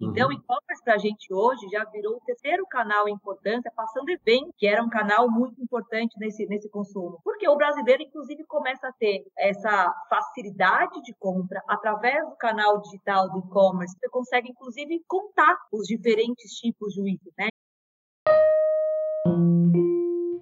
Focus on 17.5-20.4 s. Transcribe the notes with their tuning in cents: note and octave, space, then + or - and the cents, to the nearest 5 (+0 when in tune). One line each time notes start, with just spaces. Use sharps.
D#5 +0
F3 -35
F4 -10